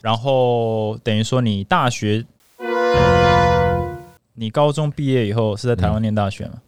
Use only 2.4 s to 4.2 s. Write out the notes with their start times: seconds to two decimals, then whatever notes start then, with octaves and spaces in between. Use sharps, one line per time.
2.61 A#3 F4 B4
2.94 F1 D2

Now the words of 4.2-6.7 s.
你高中毕业以后是在台湾念大学吗？